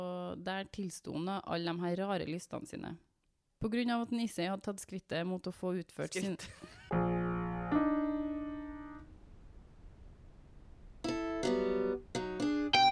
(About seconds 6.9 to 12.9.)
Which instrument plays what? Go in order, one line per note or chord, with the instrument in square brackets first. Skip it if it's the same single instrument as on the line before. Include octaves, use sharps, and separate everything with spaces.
[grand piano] A#1 G#4
D4 D#4
[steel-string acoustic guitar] E4 A4
F#3 G3 B3
F#3 D#4
D4 G#4
[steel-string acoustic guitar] B2 [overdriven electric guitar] G5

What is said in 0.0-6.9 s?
der tilsto han alle de her rare lystene sine. På grunn av at Nissei hadde tatt skrittet mot å få utført sin